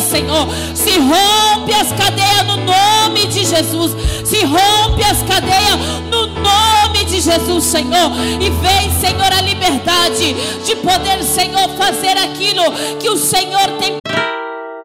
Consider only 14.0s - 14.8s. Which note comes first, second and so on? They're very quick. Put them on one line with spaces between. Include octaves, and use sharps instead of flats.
E5 G4 E4 A#4